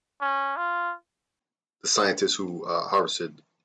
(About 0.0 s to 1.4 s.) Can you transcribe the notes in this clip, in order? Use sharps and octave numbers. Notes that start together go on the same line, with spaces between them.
C#4
F4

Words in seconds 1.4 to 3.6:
the scientist who uh, harvested